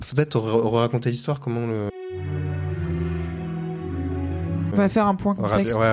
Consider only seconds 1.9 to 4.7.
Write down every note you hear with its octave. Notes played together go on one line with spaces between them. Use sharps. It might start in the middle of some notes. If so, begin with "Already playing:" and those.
Already playing: F#4
F#2 D3
E2 C3 E3 F4
F#4
G#2 E3 F#4
F2 C#3 E3 F#4
C#4
G2 E3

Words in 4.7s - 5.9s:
On va faire un point contexte,